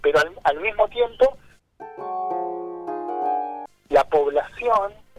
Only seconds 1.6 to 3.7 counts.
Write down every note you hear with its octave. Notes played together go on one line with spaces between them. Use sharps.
A4 G5
F#3 G#3 C#6 D6
F3
D#4 F4 G#4 C#6
A#4 C#5 F#5
D4 G5 G#5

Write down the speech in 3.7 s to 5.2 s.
la población,